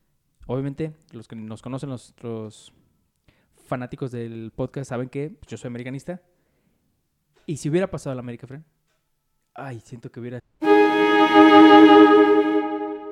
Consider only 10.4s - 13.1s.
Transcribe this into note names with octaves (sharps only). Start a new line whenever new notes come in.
D#4 G#4